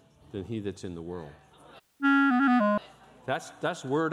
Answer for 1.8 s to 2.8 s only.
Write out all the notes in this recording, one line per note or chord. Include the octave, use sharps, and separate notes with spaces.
C#4
B3
C#4
B3
G#3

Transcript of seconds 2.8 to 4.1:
That's, that's word